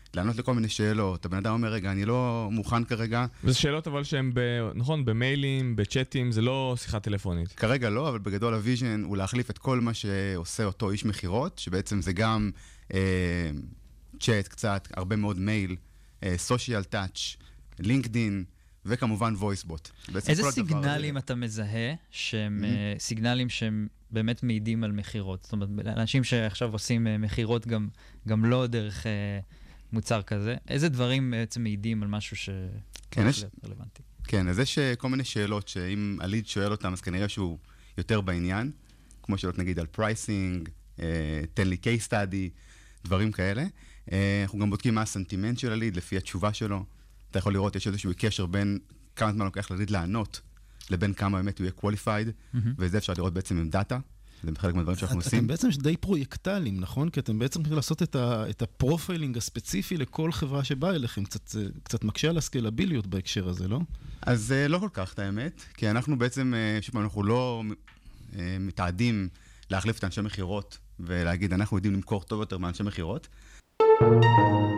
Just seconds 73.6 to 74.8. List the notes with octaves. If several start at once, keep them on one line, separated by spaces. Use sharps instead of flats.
A4
A#2
A#5
G#2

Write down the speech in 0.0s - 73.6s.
לענות לכל מיני שאלות, הבן אדם אומר, רגע, אני לא מוכן כרגע. וזה שאלות אבל שהן, ב, נכון, במיילים, בצ'אטים, זה לא שיחה טלפונית. כרגע לא, אבל בגדול ה vision הוא להחליף את כל מה שעושה אותו איש מכירות, שבעצם זה גם אה, צ'אט קצת, הרבה מאוד מייל, social touch, לינקדין, וכמובן voice bot. איזה סיגנלים אתה מזהה שהם אה, סיגנלים שהם באמת מעידים על מכירות? זאת אומרת, אנשים שעכשיו עושים אה, מכירות גם, גם לא דרך אה, מוצר כזה, איזה דברים בעצם מעידים על משהו ש... כן, יש- רלוונטי? כן, אז יש אה, כל מיני שאלות שאם הליד שואל אותם, אז כנראה שהוא יותר בעניין, כמו שאלות נגיד על pricing, תן לי case study, דברים כאלה. אה, אנחנו גם בודקים מה הסנטימנט של הליד לפי התשובה שלו. אתה יכול לראות, יש איזשהו קשר בין כמה זמן לוקח לליד לענות, לבין כמה באמת הוא יהיה qualified, מהמם. ואת זה אפשר לראות בעצם עם דאטה. זה חלק מהדברים שאנחנו עושים. אתם בעצם די פרויקטליים, נכון? כי אתם בעצם צריכים לעשות את, ה, את ה profiling הספציפי לכל חברה שבאה אליכם. קצת, זה קצת מקשה על הסקלביליות בהקשר הזה, לא? אז אה, לא כל כך, את האמת, כי אנחנו בעצם, אה, שוב אנחנו לא אה, מתעתדים להחליף את האנשי מכירות ולהגיד, אנחנו יודעים למכור טוב יותר מאנשי מכירות,